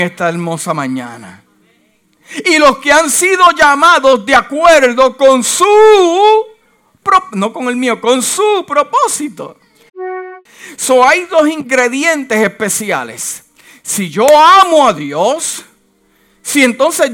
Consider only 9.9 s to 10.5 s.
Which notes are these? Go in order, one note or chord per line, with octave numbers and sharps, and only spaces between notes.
F#4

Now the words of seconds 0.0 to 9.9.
esta hermosa mañana? Y los que han sido llamados de acuerdo con su, no con el mío, con su propósito.